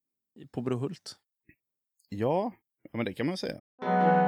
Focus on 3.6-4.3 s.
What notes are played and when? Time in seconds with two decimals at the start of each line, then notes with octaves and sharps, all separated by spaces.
3.81 F#3 G#3 B3
4.00 E3 F#3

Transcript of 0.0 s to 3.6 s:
i, på Brohult. Ja, ja, men det kan man säga.